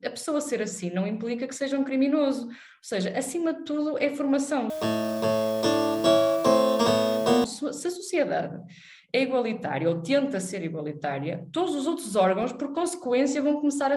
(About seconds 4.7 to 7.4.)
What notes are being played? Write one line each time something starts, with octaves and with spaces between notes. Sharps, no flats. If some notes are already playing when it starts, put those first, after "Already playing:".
Already playing: D#4
A2
A2
A2 D4
E3 C#4
A2 C4
A#3
A2 B3
A#2 B3